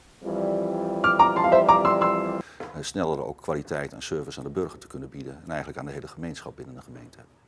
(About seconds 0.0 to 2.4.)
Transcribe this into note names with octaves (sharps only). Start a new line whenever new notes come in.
F2 E3 G3
D6 F6
A#5 D6
A5 C6
F5
C5 E5
A#5 D6
C6 E6
C6 E6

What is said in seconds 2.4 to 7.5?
uh, sneller ook kwaliteit en service aan de burger te kunnen bieden en eigenlijk aan de hele gemeenschap binnen de gemeente.